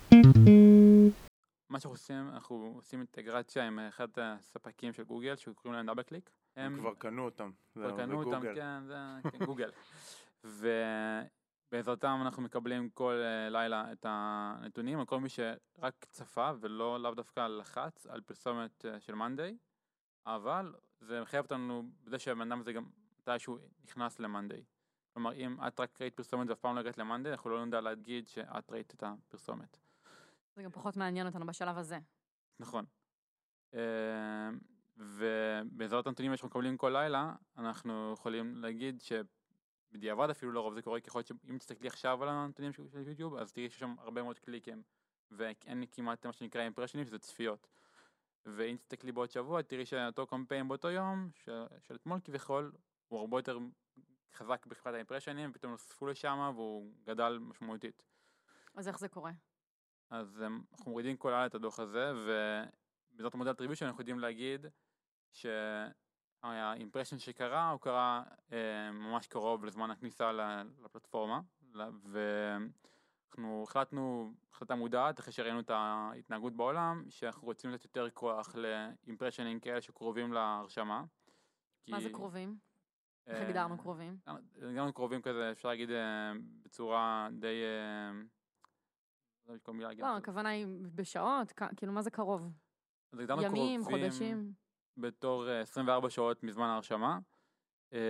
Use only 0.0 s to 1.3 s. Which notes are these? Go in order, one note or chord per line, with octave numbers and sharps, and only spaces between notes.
A#3
C3
A2
G#3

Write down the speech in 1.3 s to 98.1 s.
מה שאנחנו עושים, אנחנו עושים אינטגרציה עם אחד הספקים של גוגל, שקוראים להם DoubleClick. הם כבר קנו אותם. כבר קנו אותם. כן, זה כן, גוגל. ובעזרתם אנחנו מקבלים כל אה, לילה את הנתונים על כל מי שרק צפה ולא לאו דווקא לחץ על פרסומת אה, של מאנדיי, אבל זה מחייב אותנו בזה שהבן אדם הזה גם מתישהו נכנס למאנדיי. כלומר, אם את רק ראית פרסומת ואף פעם לא הגעת למאנדיי, אנחנו לא נדע להגיד שאת ראית את הפרסומת. זה גם פחות מעניין אותנו בשלב הזה. נכון. אה, ובעזרת הנתונים שאנחנו מקבלים כל לילה, אנחנו יכולים להגיד שבדיעבד אפילו לרוב זה קורה, ככל שאם תסתכלי עכשיו על הנתונים של יוטיוב, אז תראי שיש שם הרבה מאוד קליקים, ואין כמעט מה שנקרא אימפרשנים, שזה צפיות. ואם תסתכלי בעוד שבוע, תראי שאותו קמפיין באותו יום, של אתמול כביכול, הוא הרבה יותר חזק בחברת האימפרשנים, ופתאום נוספו לשם והוא גדל משמעותית. אז איך זה קורה? אז אנחנו מורידים כל לילה את הדוח הזה, ובעזרת המודל attribution אנחנו יודעים להגיד שה impression שקרה, הוא קרה אה, ממש קרוב לזמן הכניסה לפלטפורמה, ואנחנו החלטנו, החלטה מודעת, אחרי שראינו את ההתנהגות בעולם, שאנחנו רוצים לתת יותר כוח לאימפרשנים כאלה שקרובים להרשמה. מה זה כי- קרובים? איך אה, הגדרנו קרובים? גם קרובים כזה, אפשר להגיד אה, בצורה די... אה, לא. לא, הכוונה היא בשעות, כאילו מה זה קרוב? הגדרנו ימים, חודשים? בתור אה, 24 שעות מזמן ההרשמה.